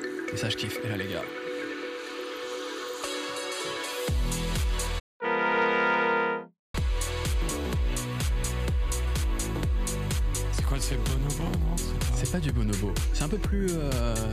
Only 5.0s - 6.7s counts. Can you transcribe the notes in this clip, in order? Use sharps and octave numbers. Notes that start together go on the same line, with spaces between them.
F3 G#3 B3 A#4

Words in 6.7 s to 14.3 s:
C'est quoi, c'est Bonobo, non? C'est pas- C'est pas du bonobo. C'est un peu plus euh,